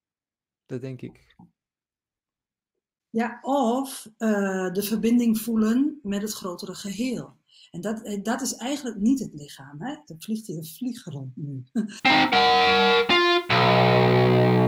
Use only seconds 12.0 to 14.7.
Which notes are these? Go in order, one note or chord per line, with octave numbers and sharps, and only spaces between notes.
C4 D#4
A#4 F#5
F4
B1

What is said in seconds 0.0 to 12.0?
Dat denk ik. Ja, of uh, de verbinding voelen met het grotere geheel. En dat, eh, dat is eigenlijk niet het lichaam. Hè? Er vliegt hier een vlieg rond nu.